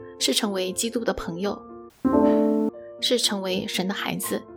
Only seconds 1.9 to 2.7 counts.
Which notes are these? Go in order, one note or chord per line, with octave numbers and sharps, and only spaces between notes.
C4
A3 D4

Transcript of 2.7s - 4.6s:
是成为神的孩子。